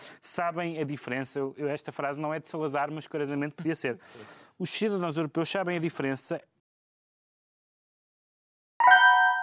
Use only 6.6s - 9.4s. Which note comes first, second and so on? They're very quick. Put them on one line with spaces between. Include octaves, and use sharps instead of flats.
A#5 B5 F#5 G6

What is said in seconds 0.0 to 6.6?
sabem a diferença. Eu- esta frase não é de Salazar, mas curiosamente podia ser. Os cidadãos europeus sabem a diferença